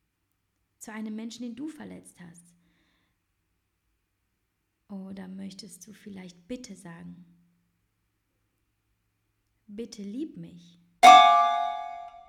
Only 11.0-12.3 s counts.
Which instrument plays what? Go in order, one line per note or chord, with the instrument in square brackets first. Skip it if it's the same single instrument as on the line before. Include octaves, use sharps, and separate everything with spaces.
[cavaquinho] F5 F#5 G#5 D6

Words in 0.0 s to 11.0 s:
zu einem Menschen, den du verletzt hast. Oder möchtest du vielleicht Bitte sagen? Bitte lieb mich